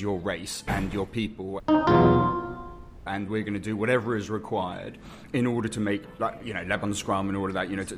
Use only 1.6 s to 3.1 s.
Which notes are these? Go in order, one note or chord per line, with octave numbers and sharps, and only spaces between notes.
D#4
E2 B2 F#3 F4